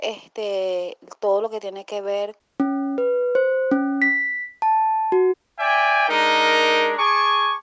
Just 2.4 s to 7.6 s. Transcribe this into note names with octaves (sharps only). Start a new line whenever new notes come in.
C#4
B4
C5
C#4
B6
A5
F#4
D5 E5 G5 G#5
G#3 D4 D#4 A#4
G#4 G#5 A5 C#6 D6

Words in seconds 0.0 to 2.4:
este, todo lo que tiene que ver